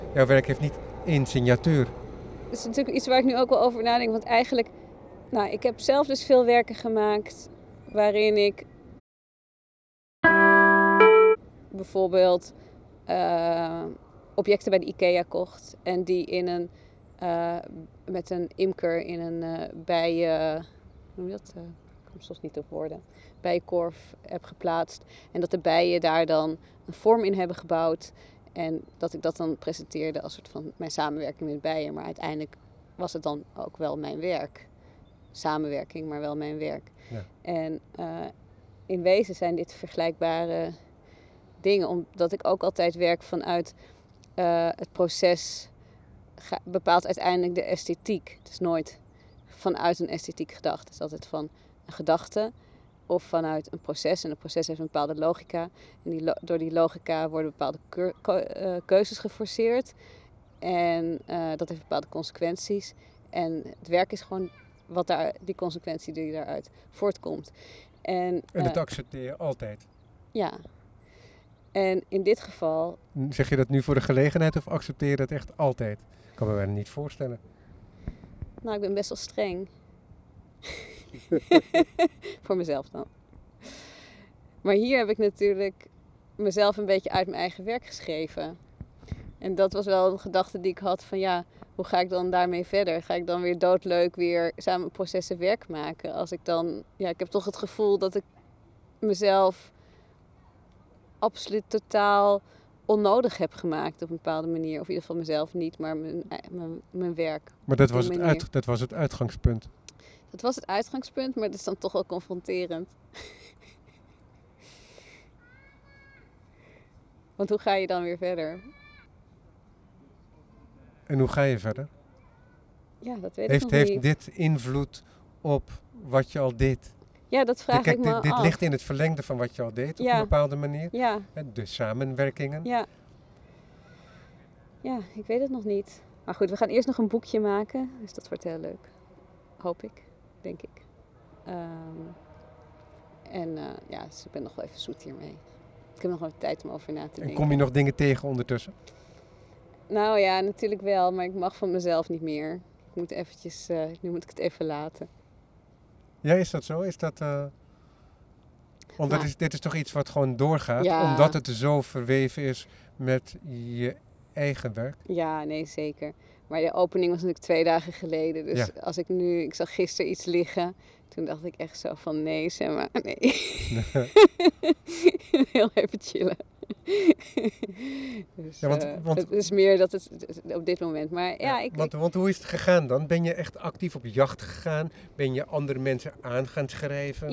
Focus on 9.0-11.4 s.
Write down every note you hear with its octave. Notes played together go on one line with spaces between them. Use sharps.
G3 E4
A4